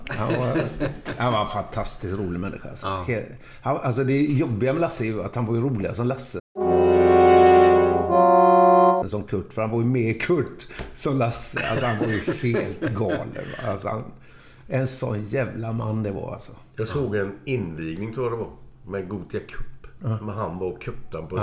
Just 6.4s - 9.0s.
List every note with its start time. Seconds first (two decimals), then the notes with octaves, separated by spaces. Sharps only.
6.58 F2 G3 G#3 F#4
8.09 F#3 F4